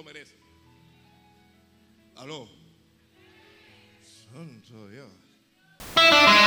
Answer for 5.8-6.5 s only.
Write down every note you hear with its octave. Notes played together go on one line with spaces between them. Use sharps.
E4
D4
G#3